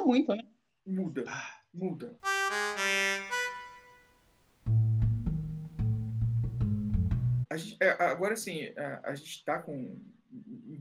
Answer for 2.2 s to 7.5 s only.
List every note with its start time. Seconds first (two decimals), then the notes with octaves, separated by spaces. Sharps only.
2.25 G4
2.50 G#3
2.77 G3
3.31 B4
4.66 A2
5.02 A#3
5.26 D#3
5.79 A2
6.21 A#2
6.44 B2
6.60 G#2
6.93 F2
7.11 B2